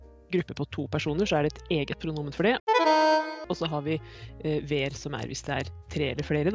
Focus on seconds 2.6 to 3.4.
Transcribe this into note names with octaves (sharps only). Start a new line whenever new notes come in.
A4
B4
E4
D#4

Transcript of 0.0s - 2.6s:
gruppe på to personer, så er det et eget pronomen for det.